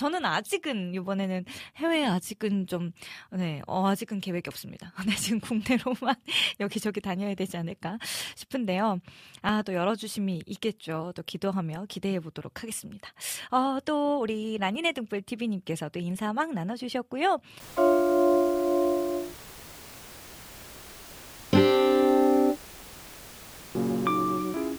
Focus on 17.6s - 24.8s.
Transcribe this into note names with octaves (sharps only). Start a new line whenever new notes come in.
D4 F4 C#5 E5 F5 C6
C4 D4 G4
A#2 C#3 F#3 A#3
D#4 D6
C#4 E4 F4 G#4